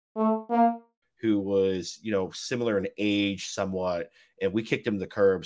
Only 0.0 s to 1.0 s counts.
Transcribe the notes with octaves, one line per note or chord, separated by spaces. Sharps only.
A3
A#3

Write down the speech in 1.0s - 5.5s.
who was, you know, similar in age somewhat, and we kicked him to the curb.